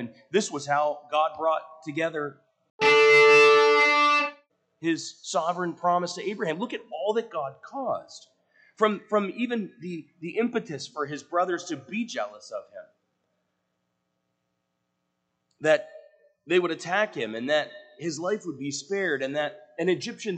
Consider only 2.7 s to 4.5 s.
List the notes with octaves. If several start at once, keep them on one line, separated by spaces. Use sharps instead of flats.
D4 A4